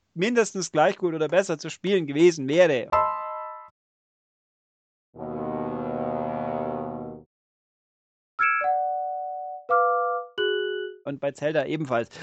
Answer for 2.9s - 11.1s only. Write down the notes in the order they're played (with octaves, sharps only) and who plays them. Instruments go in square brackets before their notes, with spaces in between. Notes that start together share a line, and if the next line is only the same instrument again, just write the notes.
[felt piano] D#5 A5 B5 C6 E6
[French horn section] D#2 B2
[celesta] E6 F6 G#6 C#7 D7 E7
D5 F#5
B4 F5 D6 F6
F#4 G#4 F#6 F#7